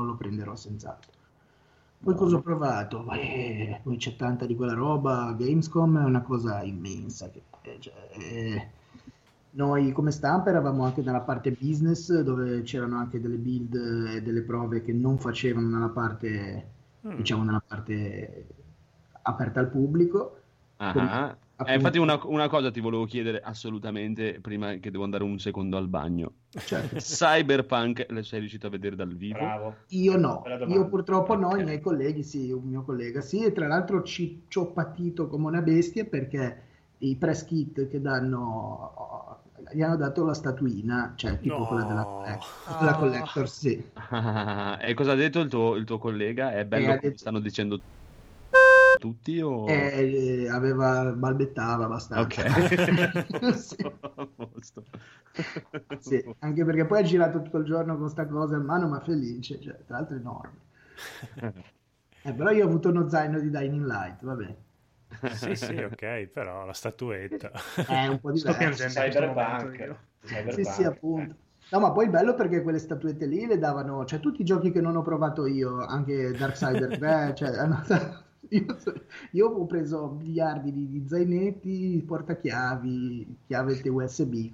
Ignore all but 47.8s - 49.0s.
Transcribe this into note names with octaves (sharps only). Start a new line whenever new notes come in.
C5